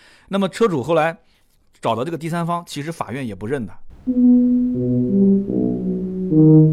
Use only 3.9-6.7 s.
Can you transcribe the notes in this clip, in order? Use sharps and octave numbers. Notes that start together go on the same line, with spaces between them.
B3
B2
G3
B1
F#3
D#3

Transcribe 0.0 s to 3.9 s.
那么车主后来找到这个第三方，其实法院也不认的，